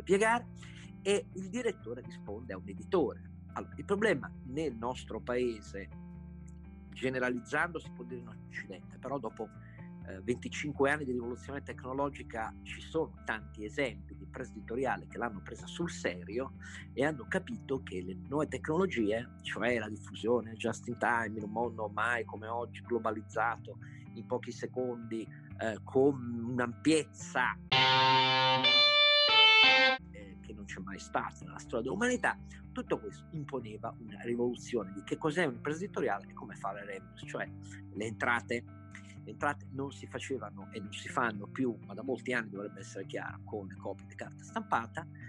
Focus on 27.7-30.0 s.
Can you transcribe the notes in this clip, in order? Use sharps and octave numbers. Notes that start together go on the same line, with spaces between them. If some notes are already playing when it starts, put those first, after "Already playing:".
C3
D5
A4
C4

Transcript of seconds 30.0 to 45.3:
eh, che non c'è mai stata nella storia dell'umanità, tutto questo imponeva una rivoluzione di che cos'è un'impresa editoriale e come fare revenues, cioè le entrate le entrate non si facevano e non si fanno più, ma da molti anni dovrebbe essere chiaro, con le copie di carta stampata,